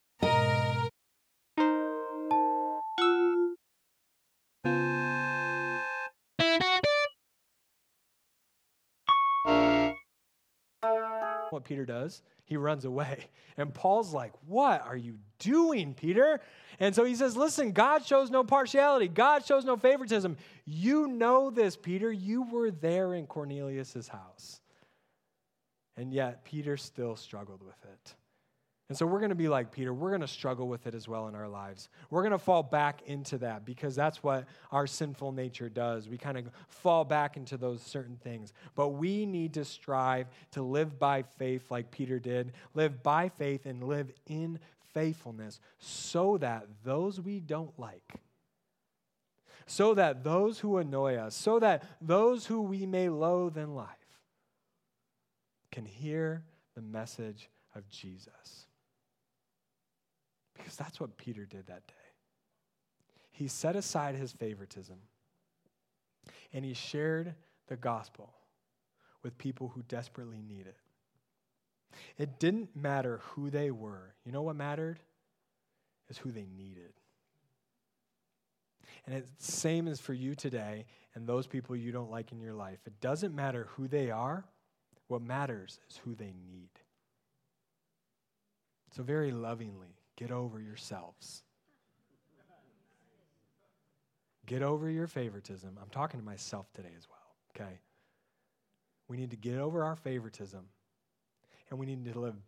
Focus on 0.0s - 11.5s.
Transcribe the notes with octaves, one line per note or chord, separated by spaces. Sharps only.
G#2 B2 A#4 D#5
D#4 A#4 C5
A5
F4 F#5 E6
C#3 B3 F4 C5 G#5 A5
E4
F#4
D5
C#6
A#1 D4 A#4 E5 F5
A3
G#4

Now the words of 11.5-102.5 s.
what Peter does? He runs away. And Paul's like, What are you doing, Peter? And so he says, Listen, God shows no partiality, God shows no favoritism. You know this, Peter. You were there in Cornelius' house. And yet, Peter still struggled with it. And so we're going to be like Peter. We're going to struggle with it as well in our lives. We're going to fall back into that because that's what our sinful nature does. We kind of fall back into those certain things. But we need to strive to live by faith like Peter did, live by faith and live in faithfulness so that those we don't like, so that those who annoy us, so that those who we may loathe in life can hear the message of Jesus. Because that's what Peter did that day. He set aside his favoritism and he shared the gospel with people who desperately need it. It didn't matter who they were. You know what mattered? Is who they needed. And it's the same as for you today and those people you don't like in your life. It doesn't matter who they are, what matters is who they need. So, very lovingly, Get over yourselves. Get over your favoritism. I'm talking to myself today as well, okay? We need to get over our favoritism and we need to live